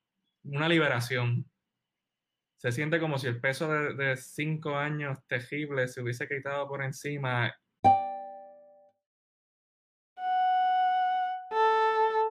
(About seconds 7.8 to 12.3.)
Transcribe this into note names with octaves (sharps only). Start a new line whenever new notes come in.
D5 G5
F#5
A4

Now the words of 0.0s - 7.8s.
una liberación. Se siente como si el peso de, de cinco años terribles se hubiese quitado por encima